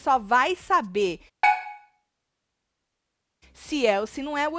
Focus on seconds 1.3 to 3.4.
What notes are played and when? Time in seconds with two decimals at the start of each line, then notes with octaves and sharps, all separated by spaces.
1.43 F#5 G#5 C#7 D#7